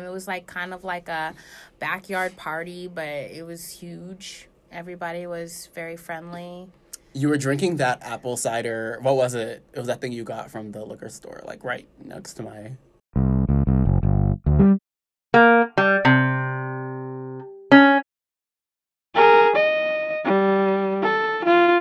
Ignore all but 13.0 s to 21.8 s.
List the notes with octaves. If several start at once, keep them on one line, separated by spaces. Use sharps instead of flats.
C2
C#2
C2
F#1
G1
D2
G3
A#3
G3
C3
C#4
G#4 A#4
D#5
G3
A4
F4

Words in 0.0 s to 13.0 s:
It was like kind of like a backyard party, but it was huge. Everybody was very friendly. You were drinking that apple cider. What was it? It was that thing you got from the liquor store, like right next to my It